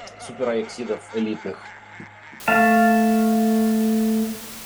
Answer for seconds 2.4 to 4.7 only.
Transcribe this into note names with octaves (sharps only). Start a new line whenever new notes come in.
A3 F5 A5